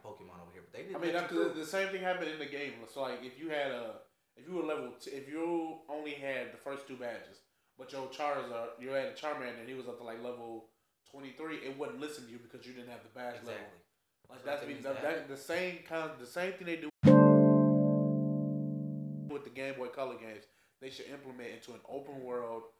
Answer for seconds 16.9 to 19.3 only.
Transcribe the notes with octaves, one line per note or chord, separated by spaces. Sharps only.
D3 G3 A3 D4 C5